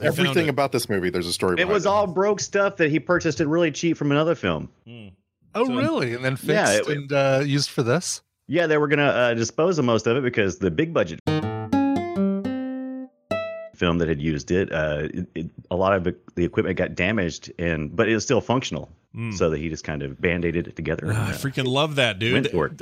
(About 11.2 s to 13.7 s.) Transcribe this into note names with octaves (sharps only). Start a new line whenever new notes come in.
D#3
A2
C#4
F4
G3
C4
E5